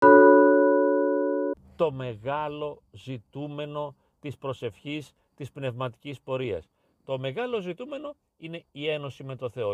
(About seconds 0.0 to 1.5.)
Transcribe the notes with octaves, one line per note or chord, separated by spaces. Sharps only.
D4 F#4 A4 C#5 B5 F#6